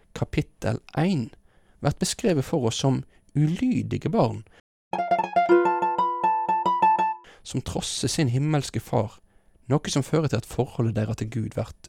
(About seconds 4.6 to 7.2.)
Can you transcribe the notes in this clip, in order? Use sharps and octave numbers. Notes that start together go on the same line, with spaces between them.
G#5
F5
F5
A5
G#5
F5
F4 B4 B5
A5
A5
B5
A5
A5
B5
A5
A5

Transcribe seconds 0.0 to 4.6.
kapittel 1 vært beskrevet for oss som ulydige barn